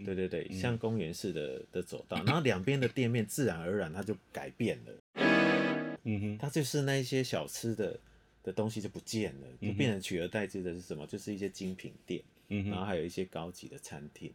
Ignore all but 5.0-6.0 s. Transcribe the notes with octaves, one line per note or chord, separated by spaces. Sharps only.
D#3 G3 B3 C#4 E4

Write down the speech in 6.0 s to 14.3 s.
嗯哼，它就是那一些小吃的的东西就不见了，就变成取而代之的是什么？就是一些精品店。嗯，然后还有一些高级的餐厅。